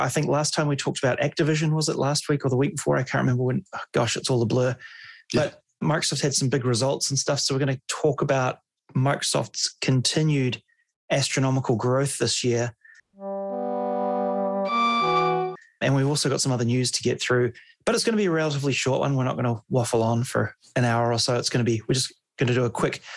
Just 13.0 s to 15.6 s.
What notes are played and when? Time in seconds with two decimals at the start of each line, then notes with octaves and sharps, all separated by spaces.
13.16 G3
13.52 B3
14.69 A#3 D6
15.02 E3 F#4